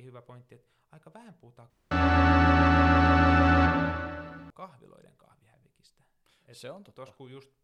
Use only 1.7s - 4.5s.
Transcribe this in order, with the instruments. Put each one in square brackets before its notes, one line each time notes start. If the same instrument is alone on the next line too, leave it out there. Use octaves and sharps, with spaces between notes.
[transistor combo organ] E2 C#4 D4 F#5 E6